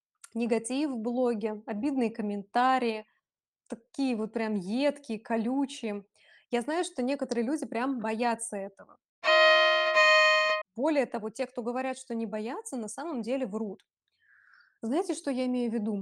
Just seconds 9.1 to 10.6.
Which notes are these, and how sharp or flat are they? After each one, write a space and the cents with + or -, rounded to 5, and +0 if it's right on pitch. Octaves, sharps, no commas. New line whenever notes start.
F4 +0 D#5 +15
D#5 +0 C6 +0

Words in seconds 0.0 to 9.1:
негатив в блоге, обидные комментарии, такие вот прям едкие, колючие. Я знаю, что некоторые люди прям боятся этого.